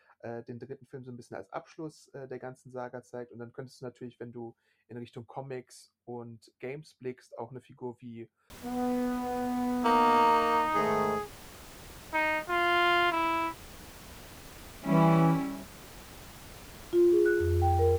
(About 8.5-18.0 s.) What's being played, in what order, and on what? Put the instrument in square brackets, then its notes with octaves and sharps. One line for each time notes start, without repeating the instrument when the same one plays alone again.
[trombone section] B3
[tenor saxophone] A#3 [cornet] D#4
[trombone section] G#2 D#3 A3 [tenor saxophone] G#4
[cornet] D#4
F4
E4
[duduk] E3 [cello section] G3 C#4 E4
[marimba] F4
G#4
F#6
F2
G5
A#4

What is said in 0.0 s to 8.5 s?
äh, den dritten Film so ein bisschen als Abschluss äh, der ganzen Saga zeigt. Und dann könntest du natürlich, wenn du in Richtung Comics und Games blickst, auch eine Figur wie